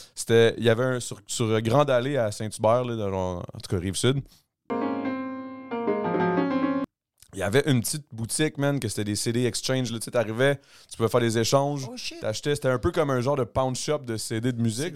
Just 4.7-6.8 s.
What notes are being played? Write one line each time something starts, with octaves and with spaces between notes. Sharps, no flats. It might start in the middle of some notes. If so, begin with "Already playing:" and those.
Already playing: G#3 A#3 C4
C#4
C4
A#3
G#3
F3
F#3
F3
C#4
C4
C#4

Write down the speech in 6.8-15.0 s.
il y avait une petite boutique, man, que c'était des CD exchange. Là, tu sais, t'arrivais, tu pouvais faire des échanges. Oh. T'achetais, c'était un peu comme un genre de pound shop de CD de musique.